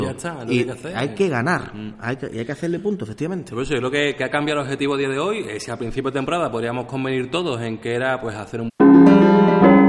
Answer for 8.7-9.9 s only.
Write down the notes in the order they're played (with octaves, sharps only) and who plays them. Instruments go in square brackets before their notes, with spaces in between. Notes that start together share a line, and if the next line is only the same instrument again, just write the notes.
[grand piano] F3 [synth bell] G#3 C#4 G#4
[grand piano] F3
G3
F3
G#3
G3
[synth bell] G3 C#4 F4 A#4 C#5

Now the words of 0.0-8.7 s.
Pues y hay que ganar, mm. hay que, y hay que hacerle punto, efectivamente. Por eso yo creo que, ha cambiado el objetivo a día de hoy. Eh, si a principio de temporada podríamos convenir todos en que era pues hacer un